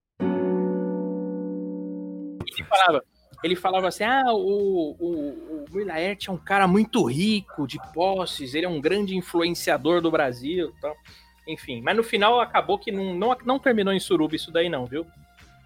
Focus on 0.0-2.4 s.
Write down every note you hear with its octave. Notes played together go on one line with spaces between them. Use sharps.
F#3 A3 B3 C#4 D4 F#4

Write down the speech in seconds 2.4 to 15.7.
Ele falava, ele falava assim: ah, o, o, o Will Laerte é um cara muito rico, de posses, ele é um grande influenciador do Brasil tal. Enfim, mas no final acabou que não, não, não terminou em suruba isso daí, não, viu?